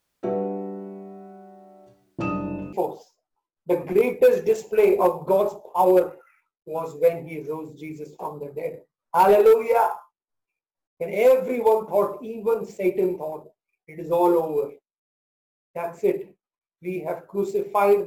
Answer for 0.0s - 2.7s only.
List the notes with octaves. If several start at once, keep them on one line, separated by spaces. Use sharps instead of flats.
G3 D4 F#4 B4 E5
F#1 C2 D4 D#6 E7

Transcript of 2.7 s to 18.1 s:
force. The greatest display of God's power was when he rose Jesus from the dead. Hallelujah. And everyone thought, even Satan thought, it is all over. That's it. We have crucified